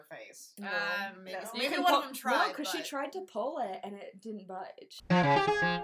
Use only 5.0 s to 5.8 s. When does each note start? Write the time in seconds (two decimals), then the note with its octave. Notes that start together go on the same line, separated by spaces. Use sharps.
5.10 F3
5.23 C#3
5.36 G4
5.47 G#4
5.62 F3